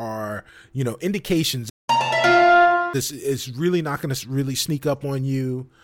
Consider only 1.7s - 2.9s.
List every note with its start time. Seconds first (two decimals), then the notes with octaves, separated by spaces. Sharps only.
1.89 A#5
2.01 A5
2.12 E5
2.24 F4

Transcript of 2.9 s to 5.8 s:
It's it's really not going to really sneak up on you.